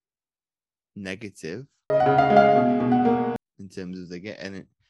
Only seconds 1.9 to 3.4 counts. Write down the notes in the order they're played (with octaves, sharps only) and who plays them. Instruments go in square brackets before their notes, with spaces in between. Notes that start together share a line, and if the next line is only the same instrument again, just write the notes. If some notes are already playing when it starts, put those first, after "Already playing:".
Already playing: [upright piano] C#3 D#5
F#5
C#3
F5
G#3
F5
B2
B2
F#5
A#3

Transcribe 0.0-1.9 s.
Negative